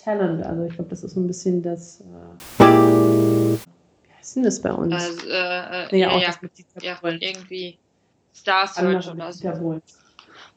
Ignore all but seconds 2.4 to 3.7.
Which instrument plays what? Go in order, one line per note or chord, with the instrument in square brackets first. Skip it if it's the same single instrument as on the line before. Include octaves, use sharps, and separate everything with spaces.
[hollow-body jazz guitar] A#2 G#3 E4 G4 D5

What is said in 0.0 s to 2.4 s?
Talent, also ich glaube, das ist so ein bisschen das, äh,